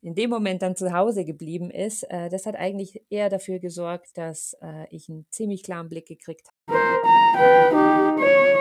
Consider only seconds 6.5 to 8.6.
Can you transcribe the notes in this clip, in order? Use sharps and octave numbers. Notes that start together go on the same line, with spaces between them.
A#4 C5
A#5
B4 G5
D#4 G4
C#5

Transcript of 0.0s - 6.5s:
in dem Moment dann zu Hause geblieben ist. Äh, das hat eigentlich eher dafür gesorgt, dass äh, ich einen ziemlich klaren Blick gekriegt